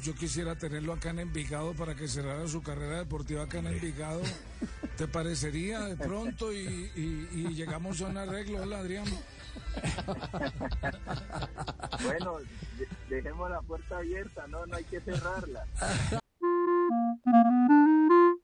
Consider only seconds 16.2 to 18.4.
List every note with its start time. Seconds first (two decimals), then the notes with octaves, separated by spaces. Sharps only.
16.42 F4
16.66 F4
16.89 A#3
17.26 B3
17.32 A#3
17.44 A#3
17.50 B3
17.68 D4
17.86 D#4
18.09 F4